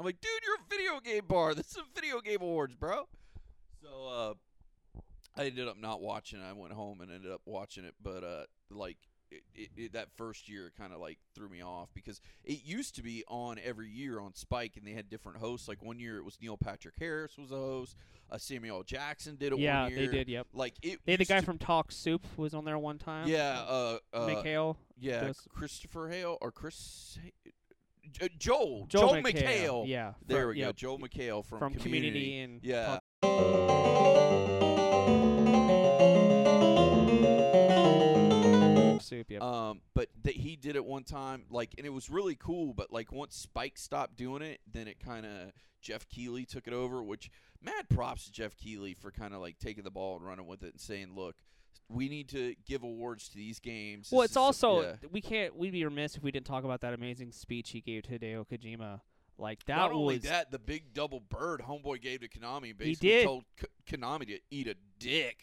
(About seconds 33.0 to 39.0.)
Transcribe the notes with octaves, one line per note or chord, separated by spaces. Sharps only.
G3 C4
F#2
F#2
D3 C4
D3 B3
G3 C4
C#4
D3 D4
G2
G2
G3 D#4
G3 D4
G2 C4
D2 B3
D2
D2
B3
D2 C4
F#3
C#3
F3 C#4
G#3
C#3
G#3 D4
C#3 E4
E2 F4
D2
A#3
C#3
C#3
F#3
F#3 F#4
F4
D#3 E4
D#3
G#2
G#2 A4
G#2 A#4
B4
D#3
A2 G#4